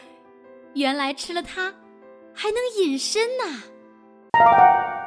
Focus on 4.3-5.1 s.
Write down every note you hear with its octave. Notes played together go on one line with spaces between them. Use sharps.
A#5
F5
D6
G5
F#5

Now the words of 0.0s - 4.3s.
原来吃了它还能隐身呐！